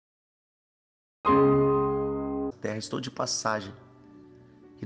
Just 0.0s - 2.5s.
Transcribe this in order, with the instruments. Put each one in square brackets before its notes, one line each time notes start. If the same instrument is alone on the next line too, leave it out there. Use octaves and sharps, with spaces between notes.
[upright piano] C#2 G#3 C6 D#6